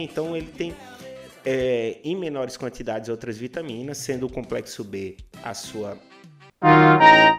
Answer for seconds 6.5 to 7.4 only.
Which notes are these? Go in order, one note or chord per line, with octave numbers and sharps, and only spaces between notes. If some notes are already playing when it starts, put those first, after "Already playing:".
D#3 F#3 D#4 F4
A1 D#4 G5 A#5